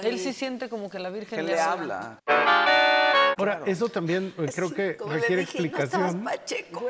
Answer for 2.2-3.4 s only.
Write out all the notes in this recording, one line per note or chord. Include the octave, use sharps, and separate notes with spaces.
D#2 B2 D3
G#3 D4 F4 G4
D4 D#4 F#4 D5
D2 F#4 C#5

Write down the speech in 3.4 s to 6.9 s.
Ahora, claro. eso también eh, creo Sí, que como le requiere dije, "Y no explicación. pacheco".